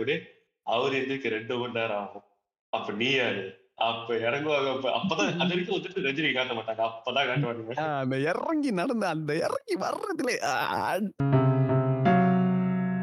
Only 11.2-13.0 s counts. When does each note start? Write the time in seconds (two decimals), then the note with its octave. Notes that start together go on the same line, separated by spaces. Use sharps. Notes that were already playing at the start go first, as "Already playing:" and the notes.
Already playing: C#3
11.32 C3
11.69 C3
12.05 F#3 F5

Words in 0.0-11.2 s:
கூட. அவர் எந்திரிக்க ரெண்டு மணி நேரம் ஆகும். அப்ப நீ யாரு? அப்ப இறங்குவாங்க. அப்ப அப்பதான் அது வரைக்கும் வந்துட்டு ரஜினி காட்ட மாட்டாங்க. அப்பதான் காட்டுவாங்க அந்த இறங்கி நடந்த அந்த இறங்கி வர்றதுல.